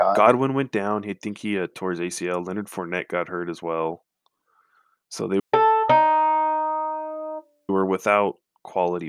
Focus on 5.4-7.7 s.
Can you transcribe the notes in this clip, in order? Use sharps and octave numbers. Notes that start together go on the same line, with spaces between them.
A4
D#4